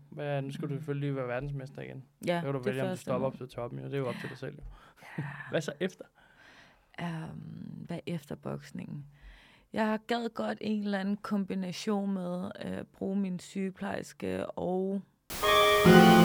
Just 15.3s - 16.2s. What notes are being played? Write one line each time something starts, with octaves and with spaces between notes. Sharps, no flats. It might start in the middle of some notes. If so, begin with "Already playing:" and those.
G#4 D#5 C#6 D6
E3 F3 A3 C4 F#4 F#6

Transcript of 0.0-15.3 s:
Hvad, nu skal du selvfølgelig være verdensmester igen. Ja, Så kan du vælge, om du stopper op til toppen, jo. det er jo op til dig selv. Jo. hvad så efter? Um, hvad efter boksningen? Jeg gad godt en eller anden kombination med at uh, bruge min sygeplejerske og